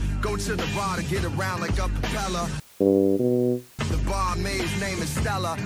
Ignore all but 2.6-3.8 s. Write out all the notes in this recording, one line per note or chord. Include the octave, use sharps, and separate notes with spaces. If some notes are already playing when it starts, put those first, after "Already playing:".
G2
B2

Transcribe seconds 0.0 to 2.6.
Go to the bar to get around like a propeller.